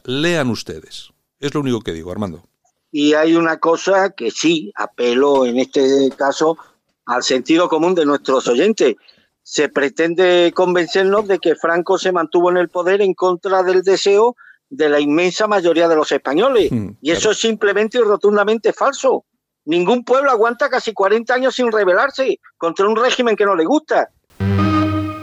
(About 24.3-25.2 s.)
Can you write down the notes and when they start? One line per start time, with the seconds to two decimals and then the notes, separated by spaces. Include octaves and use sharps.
24.40 G2
24.58 D#4